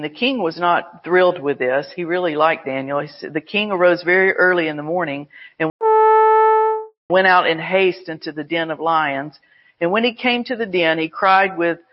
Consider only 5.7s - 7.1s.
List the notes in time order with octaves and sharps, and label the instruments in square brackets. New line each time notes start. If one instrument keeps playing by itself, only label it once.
[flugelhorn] A4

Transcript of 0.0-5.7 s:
The king was not thrilled with this. He really liked Daniel. He said, the king arose very early in the morning and